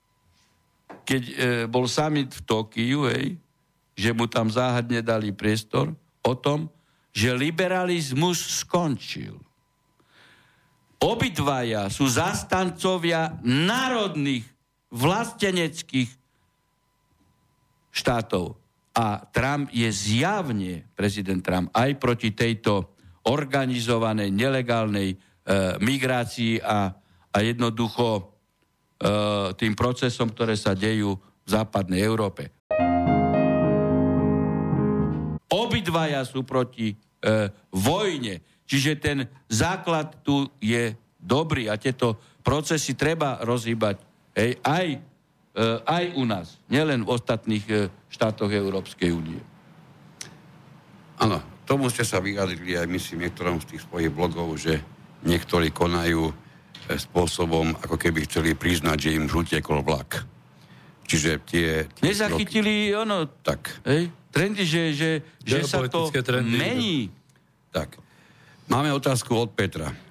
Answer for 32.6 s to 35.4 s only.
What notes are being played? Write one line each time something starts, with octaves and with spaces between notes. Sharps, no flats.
D#5
F2 F5
D#3 G#3 F5
F2 D#5
D#3 G#3
F2
D#3 G#3
F2
D#3 G#3
D#2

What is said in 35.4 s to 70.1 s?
Obidvaja sú proti e, vojne. Čiže ten základ tu je dobrý a tieto procesy treba rozhýbať hej, aj, e, aj u nás, nielen v ostatných e, štátoch Európskej únie. Áno, tomu ste sa vyjadrili aj myslím niektorom z tých svojich blogov, že niektorí konajú e, spôsobom, ako keby chceli priznať, že im žutiekol vlak. Čiže tie... tie Nezachytili, kroky... ono, tak. Hej, trendy, že, že, že sa to trendy. mení. Tak. Máme otázku od Petra.